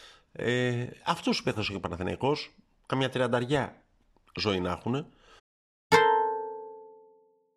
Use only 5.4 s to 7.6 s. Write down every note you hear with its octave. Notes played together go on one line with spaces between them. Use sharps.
A4 A#4 C5 C6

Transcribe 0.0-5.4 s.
Ε, αυτούς ο και ο Παναθηναϊκός καμιά τριανταριά ζωή να έχουν.